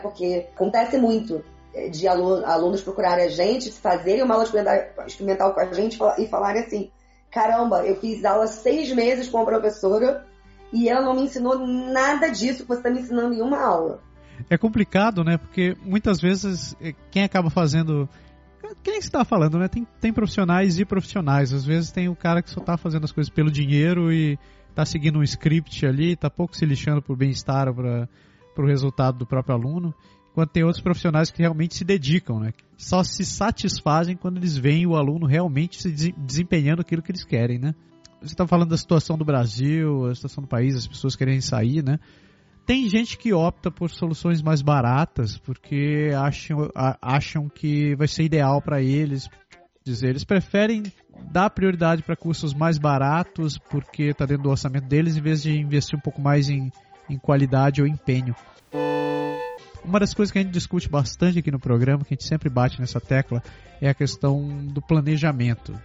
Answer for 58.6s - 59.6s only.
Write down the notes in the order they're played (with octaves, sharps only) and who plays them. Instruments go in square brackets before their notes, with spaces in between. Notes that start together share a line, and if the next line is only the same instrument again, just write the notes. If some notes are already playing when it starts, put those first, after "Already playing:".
[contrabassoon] D3 [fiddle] B4 A5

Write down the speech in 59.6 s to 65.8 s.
Uma das coisas que a gente discute bastante aqui no programa, que a gente sempre bate nessa tecla, é a questão do planejamento.